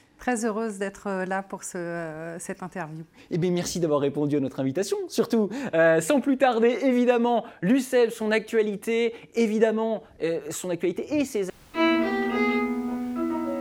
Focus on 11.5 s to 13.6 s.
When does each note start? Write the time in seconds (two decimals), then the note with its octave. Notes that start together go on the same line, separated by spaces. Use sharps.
11.75 A#3 E4
11.84 B3
11.92 A#3
12.03 B3 G4
12.26 A#3
12.31 B3 G#4
12.88 B3
13.16 E4
13.30 D#4
13.45 C#4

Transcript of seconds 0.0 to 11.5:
Très heureuse d'être euh, là pour ce, euh, cette interview. Eh bien, merci d'avoir répondu à notre invitation. Surtout, euh, sans plus tarder, évidemment, l'UCEP, son actualité, évidemment, euh, son actualité et ses